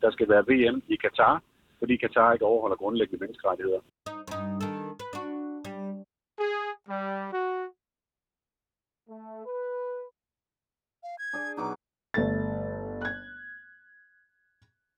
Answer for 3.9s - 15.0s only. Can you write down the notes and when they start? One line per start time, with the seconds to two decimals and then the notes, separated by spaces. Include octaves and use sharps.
4.06 D#4
4.27 G2 D#4
4.61 D#3 A4
5.00 B4
5.13 D4 F#4
5.65 G3
6.39 G#4
6.89 G3
7.33 F#4
9.09 A3
9.46 B4
11.03 F5
11.19 G#6
11.33 D4 G#4 D5
11.57 B2 F#3 D#4 D6
12.14 G1 A3 A4 A6
13.01 F#6 G#6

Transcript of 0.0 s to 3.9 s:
Der skal være VM i Katar, fordi Katar ikke overholder grundlæggende menneskerettigheder.